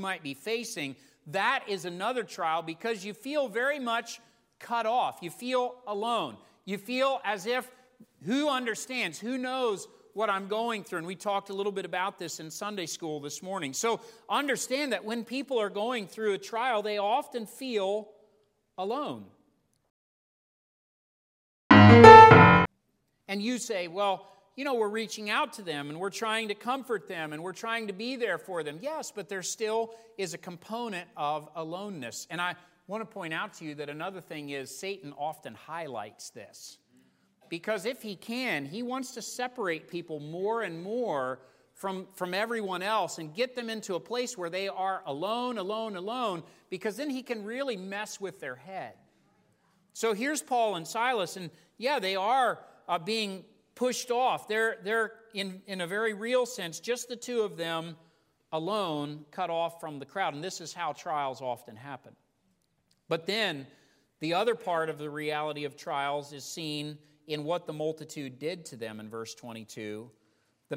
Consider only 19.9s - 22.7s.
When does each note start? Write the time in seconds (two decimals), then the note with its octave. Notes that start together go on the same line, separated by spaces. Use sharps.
21.71 G#2
21.89 A#3
22.04 A4
22.31 F1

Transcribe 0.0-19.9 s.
might be facing, that is another trial because you feel very much cut off. You feel alone. You feel as if who understands, who knows what I'm going through. And we talked a little bit about this in Sunday school this morning. So understand that when people are going through a trial, they often feel alone.